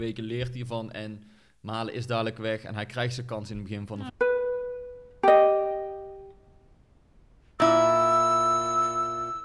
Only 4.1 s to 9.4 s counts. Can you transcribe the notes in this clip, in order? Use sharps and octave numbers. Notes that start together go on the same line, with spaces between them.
B4
G4 D#5
A#2 E4 E6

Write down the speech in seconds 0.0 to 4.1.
weken leert hiervan en Malen is dadelijk weg en hij krijgt zijn kans in het begin van de Ja.